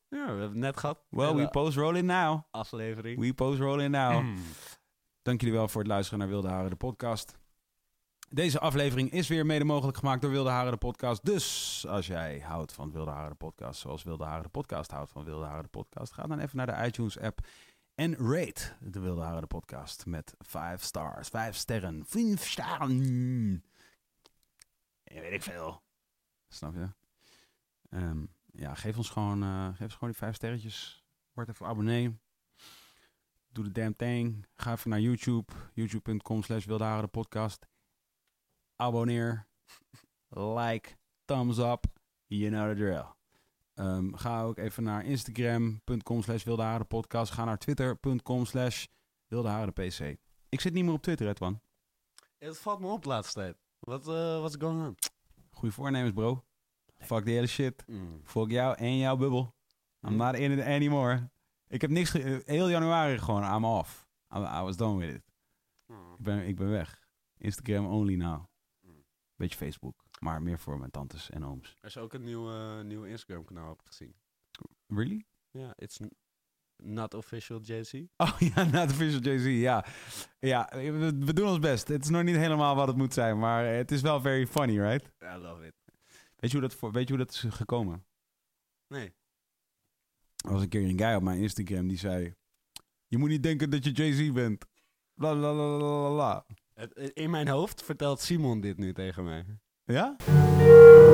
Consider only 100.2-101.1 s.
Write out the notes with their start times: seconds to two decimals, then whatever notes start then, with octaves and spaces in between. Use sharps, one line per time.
100.26 F#2 D3 F#3 D4
100.59 A#4 D5
100.93 A#2 F3 G#3 D#4 B4